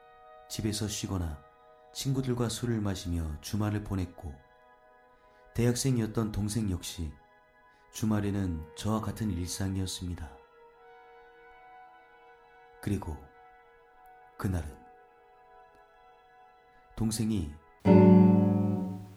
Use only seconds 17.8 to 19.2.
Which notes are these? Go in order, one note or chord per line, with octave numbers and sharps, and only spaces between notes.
G#2 F#3 D4